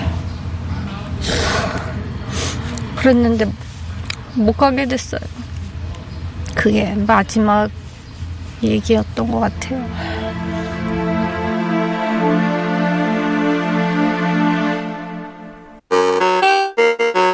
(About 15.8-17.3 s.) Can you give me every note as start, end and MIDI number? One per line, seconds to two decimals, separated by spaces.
15.91 16.17 42
16.20 16.38 54
16.42 16.65 67
16.77 16.90 58
16.99 17.09 58
17.14 17.30 54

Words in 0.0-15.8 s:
그랬는데 못 가게 됐어요. 그게 마지막 얘기였던 것 같아요.